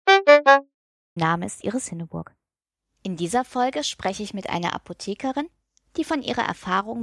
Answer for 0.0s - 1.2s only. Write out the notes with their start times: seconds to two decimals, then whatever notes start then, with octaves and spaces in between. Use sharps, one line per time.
0.08 G4
0.28 D4
0.47 C#4